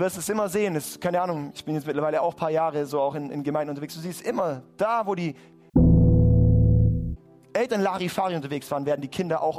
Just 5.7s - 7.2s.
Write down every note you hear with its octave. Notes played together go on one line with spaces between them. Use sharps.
D1 D#2 E3 B3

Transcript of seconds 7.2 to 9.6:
Eltern Larifari unterwegs waren, werden die Kinder auch